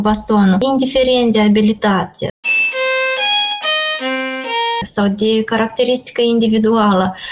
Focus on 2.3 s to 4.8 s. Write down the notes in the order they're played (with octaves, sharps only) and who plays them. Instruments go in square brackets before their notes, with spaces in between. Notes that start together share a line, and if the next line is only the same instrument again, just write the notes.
[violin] E7
C5
G#5
D#5
C4
A#4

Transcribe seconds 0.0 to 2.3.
bastonul, indiferent de abilitate